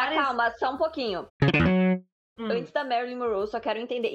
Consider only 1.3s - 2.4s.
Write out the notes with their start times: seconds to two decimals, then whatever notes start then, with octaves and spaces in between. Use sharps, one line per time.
1.42 C#3
1.48 F3
1.54 D3
1.59 E2
1.65 F#3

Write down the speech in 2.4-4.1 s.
Hum. Antes da Marilyn Monroe, só quero entender.